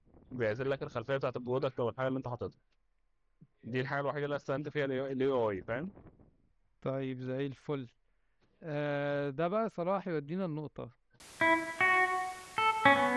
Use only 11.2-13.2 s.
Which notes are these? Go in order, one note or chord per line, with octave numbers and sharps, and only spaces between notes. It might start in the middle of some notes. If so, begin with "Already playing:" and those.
E4
F#4
A4
C#4
B3